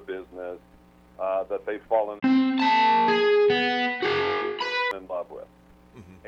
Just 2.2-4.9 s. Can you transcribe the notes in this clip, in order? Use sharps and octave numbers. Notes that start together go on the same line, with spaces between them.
C4
A#3 A5
G#4
B3
F#4 G#4
B4 B5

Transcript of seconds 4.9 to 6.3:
in love with, Mm-hmm.